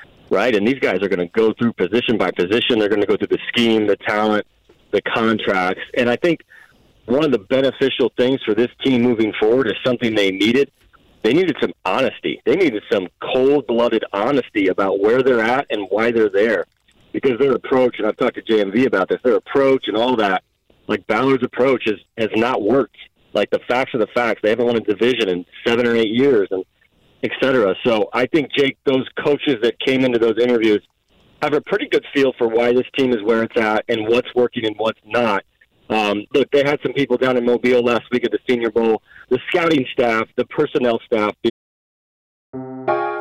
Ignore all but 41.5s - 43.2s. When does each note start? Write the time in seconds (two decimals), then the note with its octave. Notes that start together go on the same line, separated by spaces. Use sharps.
42.53 C3
42.88 F4 G#4 D#5 G5 G#5 C#6